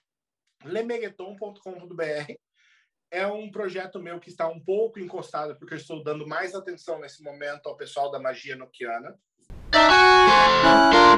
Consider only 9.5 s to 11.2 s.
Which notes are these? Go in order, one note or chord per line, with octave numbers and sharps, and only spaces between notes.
D#4 D5 E5 A5
F#4 G#5 C#6
A3 C5
C#4 E4 F#6
A3 D4 F4 A#4 C6